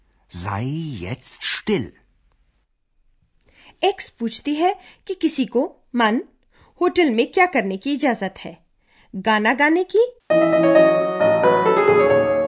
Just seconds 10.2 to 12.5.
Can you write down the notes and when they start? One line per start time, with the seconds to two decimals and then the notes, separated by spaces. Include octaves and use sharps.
10.30 E3 D#5
10.41 E5
10.52 E3 D#5
10.63 C#5
10.75 F#3 D#5
10.98 F#3
11.20 A1 D#5
11.43 F#3 B4
11.66 F#3 A4
11.77 G#4
11.88 D#2 G#4
12.00 C#5
12.10 D#2 C#5